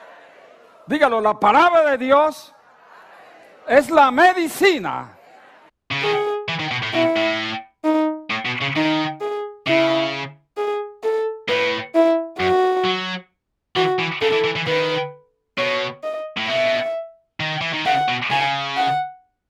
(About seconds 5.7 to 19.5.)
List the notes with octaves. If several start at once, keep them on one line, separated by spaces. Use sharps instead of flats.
C#3
D#3 G#4
E3
D#3
B2
A2
B2 E4
A2
D#4
A2
B2
C#3
D#3 D#4
G#4
C#3 E4
G#4
A4
A2 B4
E4
F#2 F#4
F#3
E3 F#4
E3
C#3 A4
E3
E3
E3
D#3 B4
B2 C#5
D#5
A2
B2 E5
D#3
E3
D#3
C#3 F#5
B2
C#3 G#5
F#5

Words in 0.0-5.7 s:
Dígalo, la palabra de Dios es la medicina